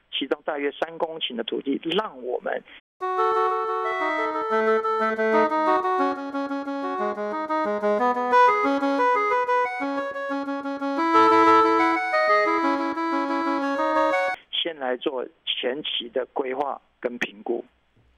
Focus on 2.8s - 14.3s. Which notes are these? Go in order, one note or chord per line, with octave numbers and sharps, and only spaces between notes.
F#4
A4
F#4
A4
F#4
E5
D#4
A4
A4
A3
A4
A4
A3
A3
D#4
D#4
F#4
F#4
C#4
C#4
C#4
C#4
C#4
F#4
G#3
G#3
D#4
D#4
G#3
G#3
B3
B3
B4
G#4
C#4
C#4
B4
G#4
B4
B4
F#5
C#4
C#5
C#5
C#4
C#4
C#4
C#4
E4
A4
E4
A4
E4
F#5
F#5
D#5
G#4
E4
C#4
E4
E4
C#4
E4
C#4
C#5
D#4
C#5
F#5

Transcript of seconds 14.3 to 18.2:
先来做前期的规划跟评估。